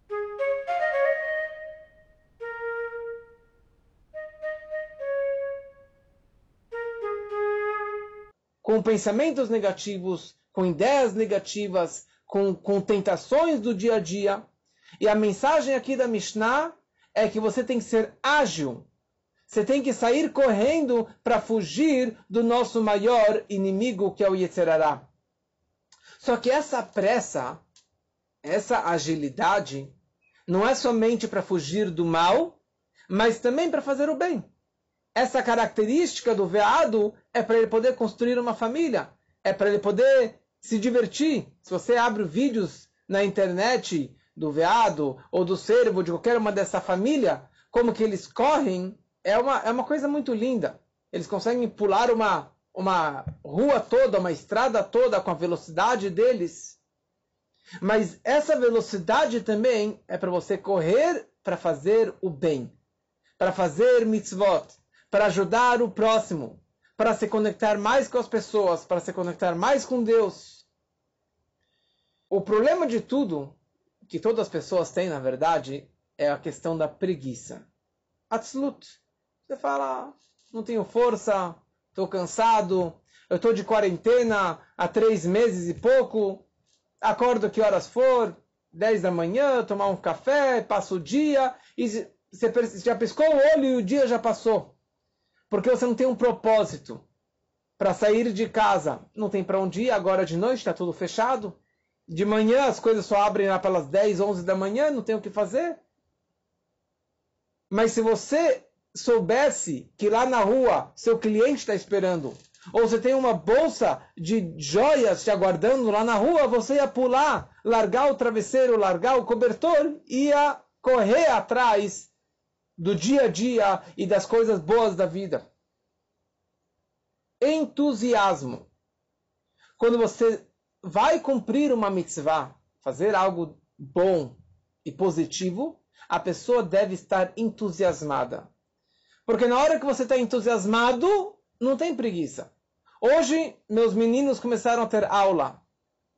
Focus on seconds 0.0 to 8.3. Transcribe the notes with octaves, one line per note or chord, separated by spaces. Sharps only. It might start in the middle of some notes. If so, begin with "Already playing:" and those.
G#4
C#5
F5
D#5
C#5
D#5
A#4
D#5
D#5
D#5
C#5
A#4
G#4
G#4